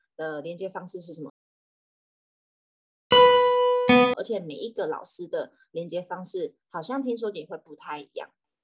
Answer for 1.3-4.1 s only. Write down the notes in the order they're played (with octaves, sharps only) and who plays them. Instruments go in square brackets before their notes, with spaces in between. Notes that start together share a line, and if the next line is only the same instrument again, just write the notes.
[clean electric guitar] B4
B3